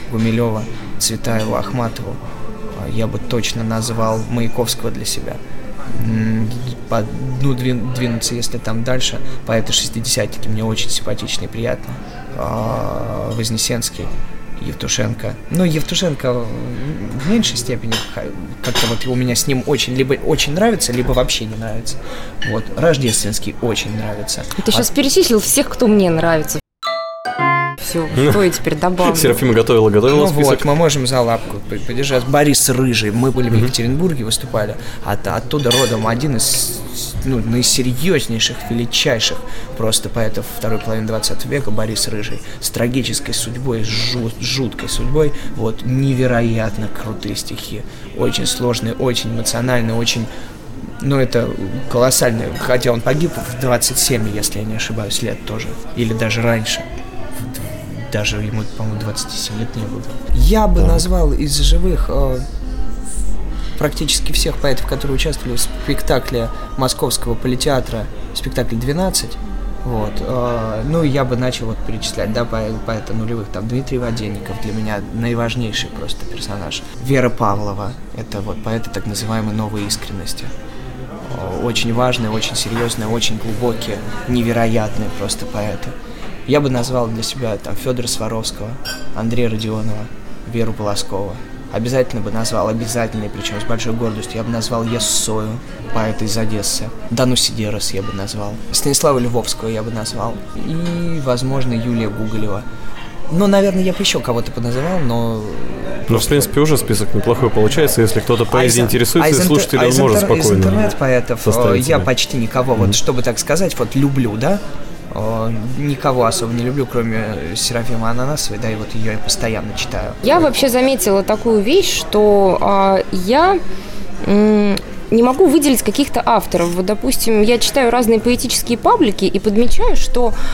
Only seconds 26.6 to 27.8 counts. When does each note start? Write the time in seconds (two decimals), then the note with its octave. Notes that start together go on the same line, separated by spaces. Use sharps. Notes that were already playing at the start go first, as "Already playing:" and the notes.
26.83 E5 D6 E6
27.25 B3 F#5 G6
27.38 C#3 F4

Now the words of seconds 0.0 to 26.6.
Гумилева, Цветаева, Ахматову. А Я бы точно назвал Маяковского для себя. По- ну, двин- двинуться, если там дальше, поэты шестидесятники мне очень симпатичны и приятно. А, Вознесенский, Евтушенко. Ну, Евтушенко в меньшей степени как-то вот у меня с ним очень либо очень нравится, либо вообще не нравится. Вот. Рождественский очень нравится. Ты сейчас перечислил всех, кто мне нравится.